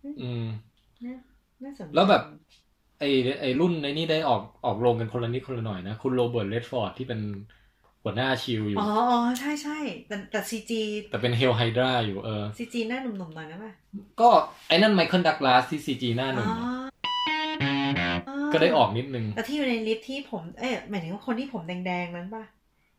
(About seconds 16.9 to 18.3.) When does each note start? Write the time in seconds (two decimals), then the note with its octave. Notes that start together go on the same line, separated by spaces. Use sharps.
17.05 B5
17.27 D#4
17.61 C#3
17.96 F2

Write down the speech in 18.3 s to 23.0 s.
ก็ได้ออกนิดนึงแต่ที่อยู่ใน list ที่ผมเอ๊ะหมายถึงว่าคนที่ผมแดงๆนั้นป่ะ